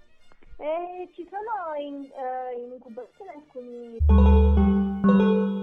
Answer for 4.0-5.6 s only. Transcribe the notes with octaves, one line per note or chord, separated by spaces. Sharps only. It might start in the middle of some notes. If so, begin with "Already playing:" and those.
Already playing: D2
G3 A4
B4
A4
G3 G4
G3 B4
A4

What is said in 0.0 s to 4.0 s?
Eh, ci sono in, uh, in, incubazione alcuni